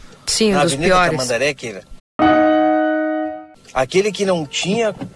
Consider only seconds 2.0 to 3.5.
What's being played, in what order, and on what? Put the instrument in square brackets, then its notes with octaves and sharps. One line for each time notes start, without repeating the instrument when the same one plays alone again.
[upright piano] D#4 F#5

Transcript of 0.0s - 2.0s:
Sim, um na dos Avenida piores. Tamandaré, Keila?